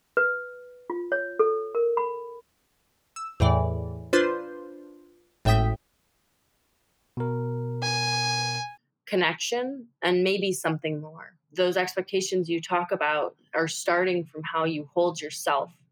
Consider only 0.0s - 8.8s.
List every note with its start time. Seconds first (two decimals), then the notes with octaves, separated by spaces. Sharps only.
0.17 B4
0.90 F4
1.12 C#5
1.39 A4
1.75 A#4
1.97 B5
3.16 E6
3.40 E2 A2 E3 D5
4.13 D4 F4 B4 C5 C6 G6
5.45 G#1 A2 E5 G5 D#6 B6
7.17 B2 A#4
7.83 G#5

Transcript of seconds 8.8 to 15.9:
connection and maybe something more. Those expectations you talk about are starting from how you hold yourself